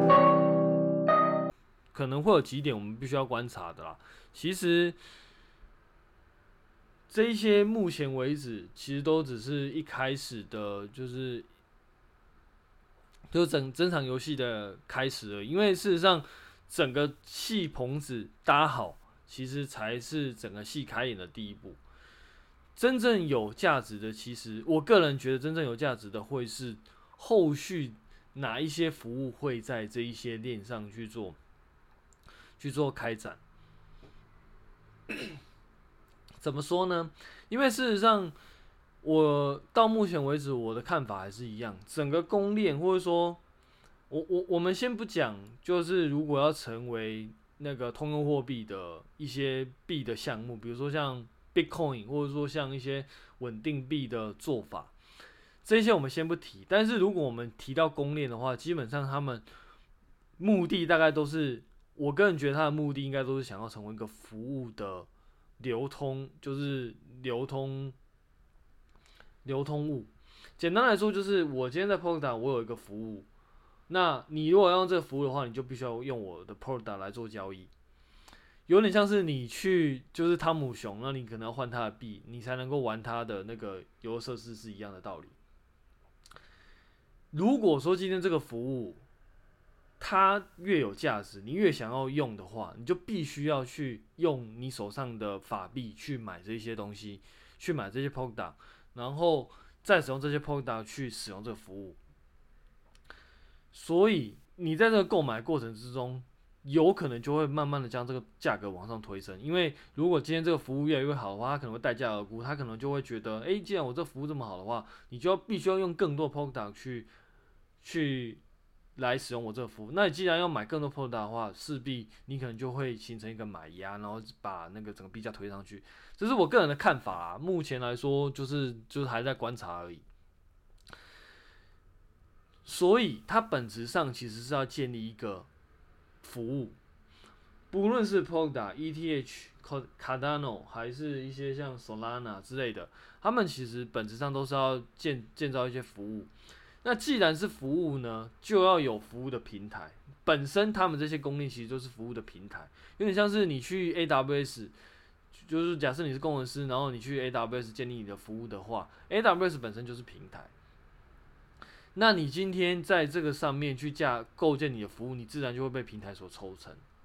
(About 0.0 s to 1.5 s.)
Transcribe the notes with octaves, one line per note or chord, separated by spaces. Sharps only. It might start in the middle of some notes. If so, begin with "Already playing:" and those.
Already playing: C3 E3 G3
C#5
D#5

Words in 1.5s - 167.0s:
可能会有几点我们必须要观察的啦。其实。这一些目前为止，其实都只是一开始的，就是就整整场游戏的开始而已。因为事实上，整个戏棚子搭好，其实才是整个戏开演的第一步。真正有价值的，其实我个人觉得，真正有价值的会是后续哪一些服务会在这一些链上去做去做开展。怎么说呢？因为事实上，我到目前为止我的看法还是一样。整个公链，或者说，我我我们先不讲，就是如果要成为 那个通用货币的一些币的项目，比如说像 Bitcoin，或者说像一些 稳定币的做法，这些我们先不提。但是如果我们提到公链的话，基本上他们目的大概都是，我个人觉得他的目的应该都是想要成为一个服务的。流通就是流通，流通物。简单来说，就是我今天在 Polkadot 我有一个服务。那你如果要用这个服务的话，你就必须要用我的 Polkadot 来做交易。有点像是你去就是汤姆熊，那你可能要换他的币，你才能够玩他的那个游乐设施是一样的道理。如果说今天这个服务，它越有价值，你越想要用的话，你就必须要去用你手上的法币去买这些东西，去买这些 Polkadot，然后 再使用这些 Polkadot 去使用这个服务。所以你在这个购买过程之中，有可能就会慢慢的将这个价格往上推升。因为如果今天这个服务越来越好的话，他可能会待价而沽，他可能就会觉得，哎，既然我这服务这么好的话，你就要必须要用更多 Polkadot 去 去来使用我这个服务。那你既然要买更多 Polkadot 的话，势必你可能就会形成一个买压，然后把那个整个币价推上去。这是我个人的看法啊，目前来说就是就是还在观察而已。所以它本质上其实是要建立一个服务，不论是 Polkadot、ETH、Cardano，还是一些像 Solana 之类的，他们其实本质上都是要建建造一些服务。那既然是服务呢，就要有服务的平台。本身他们这些公链其实都是服务的平台，有点像是你去 AWS，就是假设你是工程师，然后你去 AWS 建立你的服务的话，AWS 本身就是平台。那你今天在这个上面去架构建你的服务，你自然就会被平台所抽成，